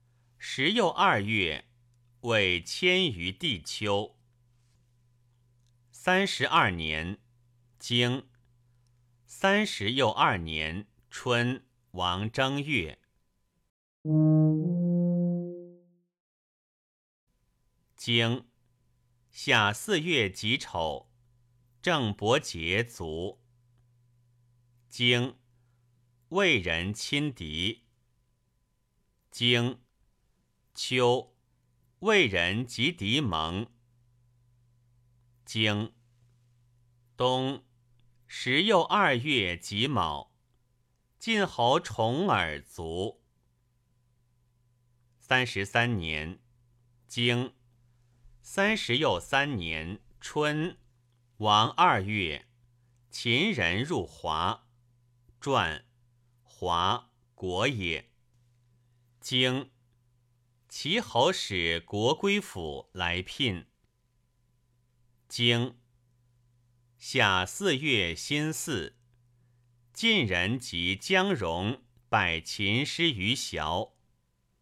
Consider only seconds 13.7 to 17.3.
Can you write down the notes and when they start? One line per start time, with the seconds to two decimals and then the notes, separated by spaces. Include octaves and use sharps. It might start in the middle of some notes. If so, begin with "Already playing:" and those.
14.05 D#3
14.61 F3